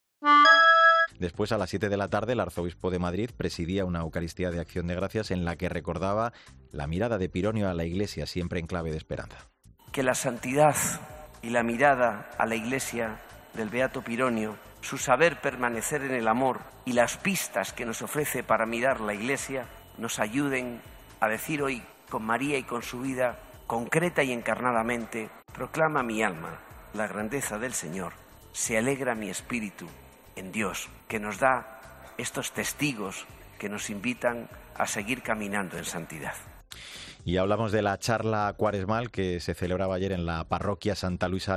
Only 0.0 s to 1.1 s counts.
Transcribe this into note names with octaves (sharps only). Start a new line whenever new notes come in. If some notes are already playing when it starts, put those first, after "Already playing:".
D4
E5 G#6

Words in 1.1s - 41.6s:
Después, a las 7 de la tarde, el arzobispo de Madrid presidía una Eucaristía de Acción de Gracias en la que recordaba la mirada de Pironio a la Iglesia, siempre en clave de esperanza. Que la santidad y la mirada a la Iglesia del Beato Pironio, su saber permanecer en el amor y las pistas que nos ofrece para mirar la Iglesia, nos ayuden a decir hoy con María y con su vida, concreta y encarnadamente, proclama mi alma la grandeza del Señor, se alegra mi espíritu en Dios, que nos da estos testigos que nos invitan a seguir caminando en santidad. Y hablamos de la charla cuaresmal que se celebraba ayer en la parroquia Santa Luisa